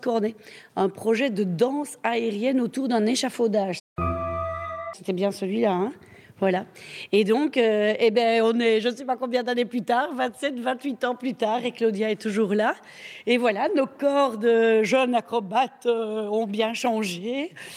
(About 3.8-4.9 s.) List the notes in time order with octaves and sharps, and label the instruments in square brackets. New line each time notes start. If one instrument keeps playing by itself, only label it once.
[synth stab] F2 [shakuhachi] E5 [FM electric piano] D6 D#6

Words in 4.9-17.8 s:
C'était bien celui-là, hein? Voilà. Et donc, euh, eh ben, on est, je ne sais pas combien d'années plus tard, 27, 28 ans plus tard, et Claudia est toujours là. Et voilà, nos corps de jeunes acrobates euh, ont bien changé.